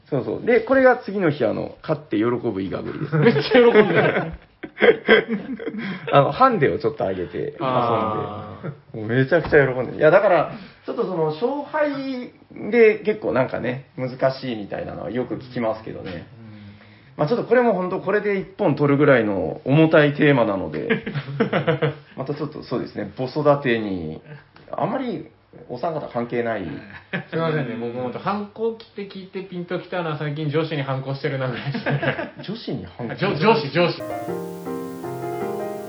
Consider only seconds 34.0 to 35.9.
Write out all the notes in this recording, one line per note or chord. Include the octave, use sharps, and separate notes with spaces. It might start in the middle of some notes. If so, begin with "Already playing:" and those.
Already playing: A#2 D#4 C5 D#5
D5 F5
F3 G4 A#4
C4 G4 A#4
C3 F4 G#4
F4 G#4
G#4
G#3 G4 A#4
D#5 G5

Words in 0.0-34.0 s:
そうそう。で、これが次の日、あの、勝って喜ぶイガグリです。めっちゃ喜んでる。あの、ハンデをちょっと上げて遊んで、あもうめちゃくちゃ喜んでる。いや、だから、ちょっとその、勝敗で結構なんかね、難しいみたいなのはよく聞きますけどね。まあちょっとこれも本当これで一本取るぐらいの重たいテーマなので、またちょっとそうですね、子育てに、あんまりお三方関係ない？すいませんね、僕も反抗期って聞いてピンときたのは最近上司に反抗してるなぐらいですね。女子に反あ上上司、上司。